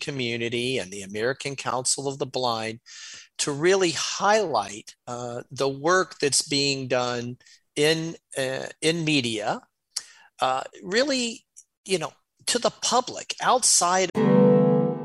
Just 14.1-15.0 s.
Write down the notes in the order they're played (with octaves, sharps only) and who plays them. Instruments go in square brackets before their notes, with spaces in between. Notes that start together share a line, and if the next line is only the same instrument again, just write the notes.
[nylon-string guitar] D3 E3 G3 A3 B3 A#4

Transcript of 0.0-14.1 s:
community and the American Council of the Blind to really highlight uh, the work that's being done in, uh, in media, uh, really, you know, to the public outside